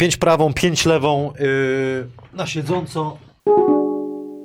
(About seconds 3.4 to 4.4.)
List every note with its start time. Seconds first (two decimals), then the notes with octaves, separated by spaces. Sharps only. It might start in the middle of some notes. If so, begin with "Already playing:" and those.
3.47 G#4
3.57 F#4
3.68 D4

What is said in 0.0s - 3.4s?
Pięć prawą, pięć lewą, yy, na siedząco,